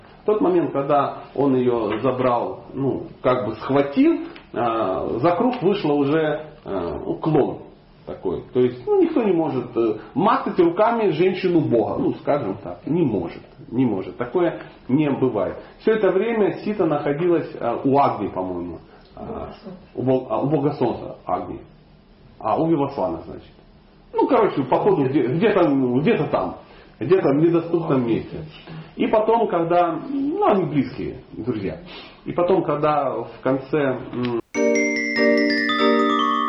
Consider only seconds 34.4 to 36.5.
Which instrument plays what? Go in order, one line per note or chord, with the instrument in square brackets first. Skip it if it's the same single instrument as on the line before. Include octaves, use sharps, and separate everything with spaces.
[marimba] A#3 D4 G4 A#4 D5 [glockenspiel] C#7
[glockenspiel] C7
B6
[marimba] A#3 D4 G4 A#4 D5 [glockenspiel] A#6
[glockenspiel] B6
A6
A#6
D#6
[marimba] A#3 D4 G4 A#4 D5 [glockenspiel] E6
[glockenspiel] D#6
D6
C#6